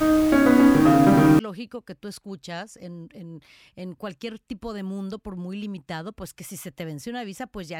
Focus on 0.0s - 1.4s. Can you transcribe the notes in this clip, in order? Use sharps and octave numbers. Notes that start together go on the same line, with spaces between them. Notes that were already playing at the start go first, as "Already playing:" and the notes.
Already playing: D#4
C#4
B3
C#4
D#3
C#3
G3
D#3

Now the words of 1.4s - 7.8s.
lógico que tú escuchas en, en, en cualquier tipo de mundo, por muy limitado, pues que si se te vence una visa, pues ya